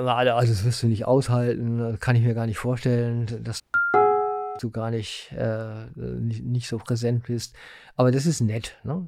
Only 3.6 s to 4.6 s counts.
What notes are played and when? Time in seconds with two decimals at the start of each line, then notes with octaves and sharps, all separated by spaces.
3.74 F6
3.94 G#4 F#5 E6